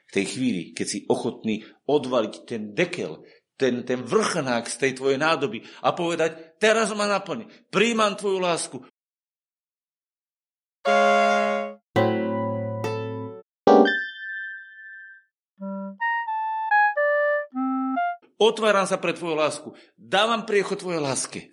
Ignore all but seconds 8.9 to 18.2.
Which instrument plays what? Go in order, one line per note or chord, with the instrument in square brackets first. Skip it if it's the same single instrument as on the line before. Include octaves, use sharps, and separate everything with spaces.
[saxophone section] G#3 C#5 [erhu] F5
[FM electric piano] A2 C4 B5 [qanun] F#3
[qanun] A4
[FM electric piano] G#3 A#3 B3 C#4 D4 G4
G6 A6
[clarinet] G3
A#5
A5
G#5
D5
C4
F5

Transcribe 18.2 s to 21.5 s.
otváram sa pre tvoju lásku, dávam priechod tvojej láske.